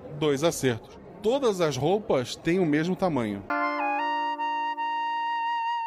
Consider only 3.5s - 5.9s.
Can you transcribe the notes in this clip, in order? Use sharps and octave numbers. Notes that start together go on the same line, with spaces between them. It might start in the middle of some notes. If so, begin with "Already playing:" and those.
Already playing: D4 F4
C6
G#5
A#5
A#5
A#5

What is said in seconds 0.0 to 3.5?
Dois acertos. Todas as roupas têm o mesmo tamanho.